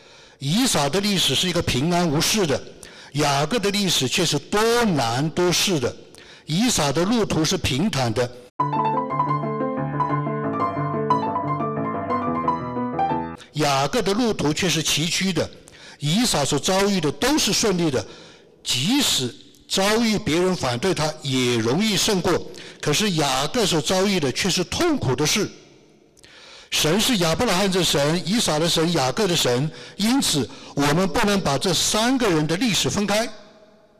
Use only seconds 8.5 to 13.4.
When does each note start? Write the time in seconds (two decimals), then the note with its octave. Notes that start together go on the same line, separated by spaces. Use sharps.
8.59 D3 B5
8.73 A5
8.76 A3 B5
8.85 A5
8.93 C4 B5
9.10 D2 C6
9.19 B5
9.26 D3 C6
9.43 A3
9.60 C4
9.77 D2
9.93 D3
10.00 B5
10.09 D3 C6
10.26 A3
10.43 A1
10.53 D6
10.59 G2 C6
10.76 D3
10.94 A3
11.10 A1 B5
11.22 A5
11.26 G2
11.35 B5
11.43 D3 C6
11.60 A3 D6
11.76 A1
11.85 C6
11.94 G2
12.09 B3 C6
12.22 D6
12.27 E2
12.35 C6
12.44 E2 B5
12.60 B2
12.76 B3
12.93 E2
12.99 G5
13.09 E2 A5